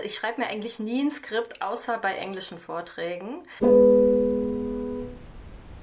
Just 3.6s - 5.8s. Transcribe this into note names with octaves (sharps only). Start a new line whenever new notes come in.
G#3 B3 B4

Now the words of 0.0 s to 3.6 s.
Ich schreibe mir eigentlich nie ein Skript, außer bei englischen Vorträgen.